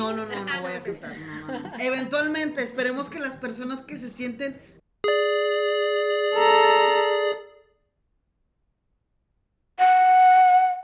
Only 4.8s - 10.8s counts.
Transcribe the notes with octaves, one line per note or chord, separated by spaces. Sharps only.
G#4 D5
A4 A#5
F#5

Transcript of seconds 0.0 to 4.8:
No, no, no, no voy a cantar. Eventualmente, esperemos que las personas que se sienten